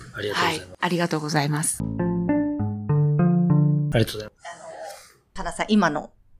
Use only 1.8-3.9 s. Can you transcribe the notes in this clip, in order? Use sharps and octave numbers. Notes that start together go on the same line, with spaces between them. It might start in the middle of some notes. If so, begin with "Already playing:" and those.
Already playing: A1
F3
D4
G#2
D3
F3
D3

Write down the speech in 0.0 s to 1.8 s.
ありがとうございます。はい、ありがとうございます。